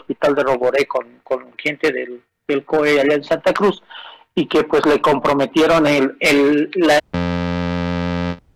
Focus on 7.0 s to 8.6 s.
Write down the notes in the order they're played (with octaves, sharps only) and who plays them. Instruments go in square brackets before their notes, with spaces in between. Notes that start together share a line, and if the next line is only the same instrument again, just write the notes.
[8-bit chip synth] F2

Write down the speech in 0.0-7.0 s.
hospital de Roboré con, con gente del, del COE allá en Santa Cruz y que pues le comprometieron el, el, la,